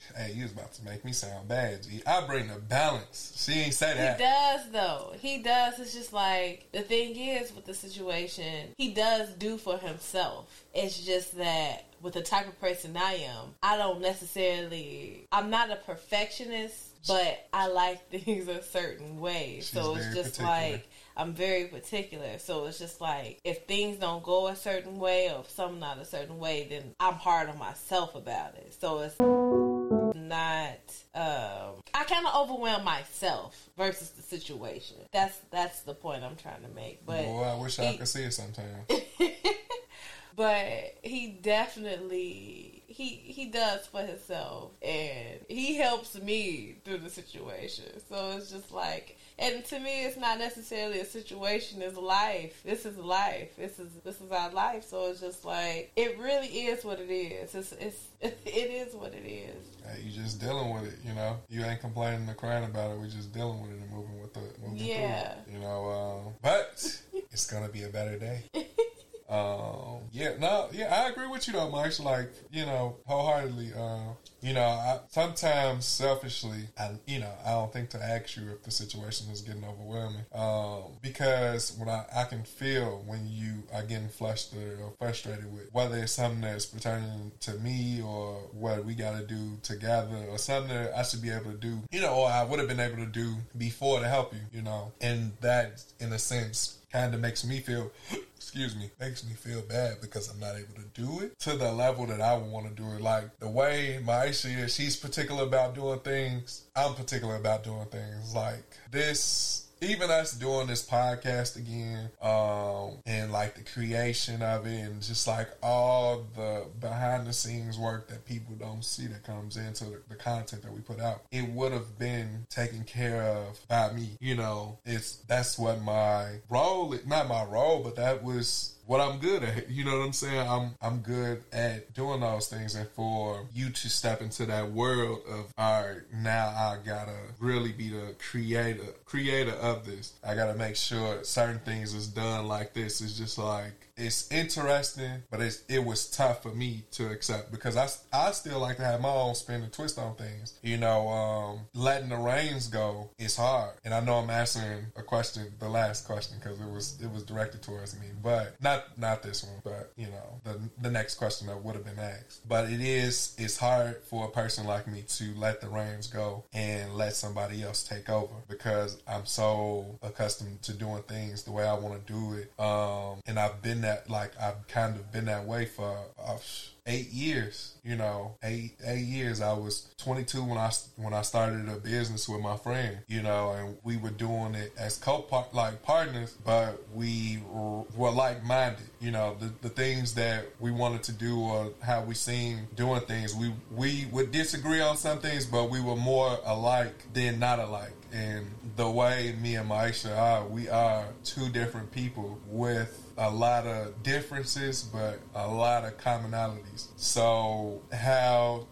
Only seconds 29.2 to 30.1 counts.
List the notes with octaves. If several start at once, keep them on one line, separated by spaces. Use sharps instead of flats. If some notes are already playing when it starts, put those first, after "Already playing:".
Already playing: B3
F#4
A3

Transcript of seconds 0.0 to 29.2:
hey, you was about to make me sound bad, G. I bring the balance. She ain't say that. He does though. He does. It's just like the thing is with the situation, he does do for himself. It's just that with the type of person I am, I don't necessarily I'm not a perfectionist, but I like things a certain way. She's so it's just particular. like I'm very particular. So it's just like if things don't go a certain way or if something not a certain way, then I'm hard on myself about it. So it's